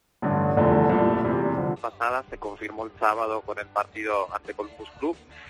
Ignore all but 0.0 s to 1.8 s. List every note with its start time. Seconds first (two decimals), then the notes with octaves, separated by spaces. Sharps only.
0.22 A1 G2 D3
0.56 F1 E2 D3 F3 A3
0.89 C2 A#2 A3
1.24 E2 C3 G3
1.58 D3 F3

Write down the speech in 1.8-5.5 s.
pasada, se confirmó el sábado con el partido ante Columbus Club